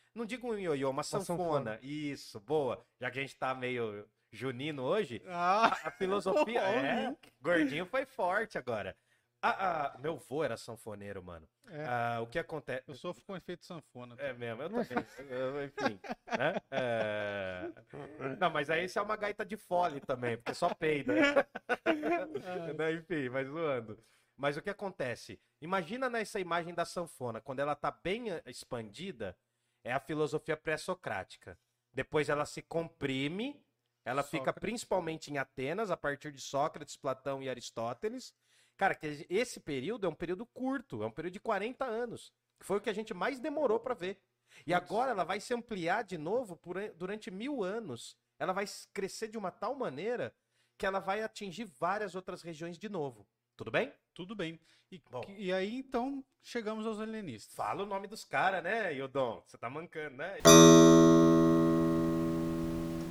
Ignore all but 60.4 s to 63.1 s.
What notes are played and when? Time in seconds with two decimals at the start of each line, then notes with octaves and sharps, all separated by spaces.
60.45 E2 D6 D#6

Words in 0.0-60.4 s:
Não digo um ioiô, uma sanfona. sanfona. Isso, boa. Já que a gente tá meio junino hoje, Ah, a filosofia. É, gordinho foi forte agora. Ah, ah, meu vô era sanfoneiro, mano. É. Ah, o que acontece. eu sofro com efeito sanfona. É mesmo, eu também. Enfim. Né? É... Não, mas aí isso é uma gaita de fole também, porque só peida. Né? Enfim, mas zoando. Mas o que acontece? Imagina nessa imagem da sanfona, quando ela tá bem eh, expandida, é a filosofia pré-socrática. Depois ela se comprime, ela fica Sócrates. principalmente em Atenas, a partir de Sócrates, Platão e Aristóteles. Cara, que esse período é um período curto, é um período de 40 anos, que foi o que a gente mais demorou para ver. E agora ela vai se ampliar de novo por, durante mil anos. Ela vai crescer de uma tal maneira que ela vai atingir várias outras regiões de novo. Tudo bem? Tudo bem. E, Bom. e aí, então, chegamos aos helenistas. Fala o nome dos caras, né, Yodon? Você tá mancando, né?